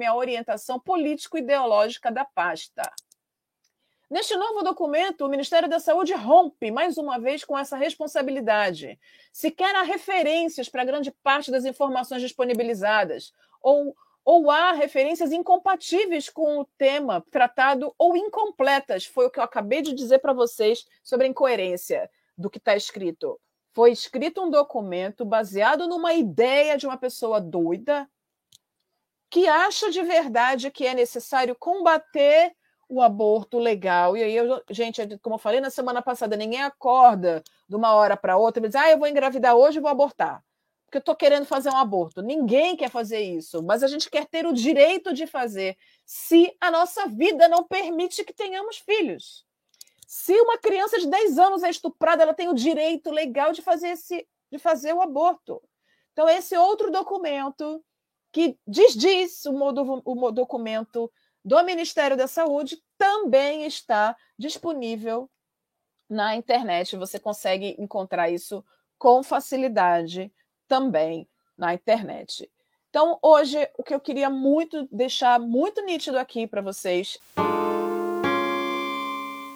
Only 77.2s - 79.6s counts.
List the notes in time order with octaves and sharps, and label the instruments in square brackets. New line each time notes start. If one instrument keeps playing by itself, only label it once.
[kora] G#3 D4 [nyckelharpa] D#4 A4 [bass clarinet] F4
[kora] C#4 [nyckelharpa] C6 D6